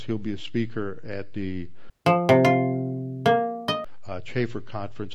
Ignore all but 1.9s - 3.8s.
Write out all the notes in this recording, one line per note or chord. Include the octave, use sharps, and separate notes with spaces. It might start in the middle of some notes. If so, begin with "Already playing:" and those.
F3
C3
F4
A#3
D#5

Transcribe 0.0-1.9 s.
He'll be a speaker at the